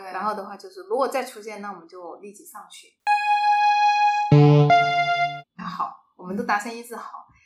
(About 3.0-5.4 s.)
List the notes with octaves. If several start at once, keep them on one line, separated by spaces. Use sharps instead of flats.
G#5
D3
F5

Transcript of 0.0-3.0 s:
然后的话就是，如果再出现，那我们就立即上去。